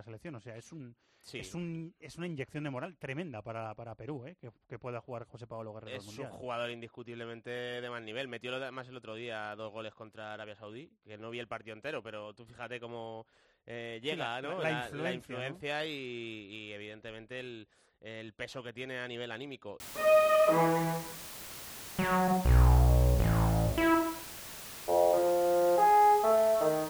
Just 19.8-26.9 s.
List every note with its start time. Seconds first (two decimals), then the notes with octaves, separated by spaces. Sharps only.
19.98 D#5
20.51 E3
21.99 F#3
22.45 B1
23.20 A1
23.78 E4
24.88 F2
25.13 F3
25.78 G#4
26.24 A3
26.61 D#3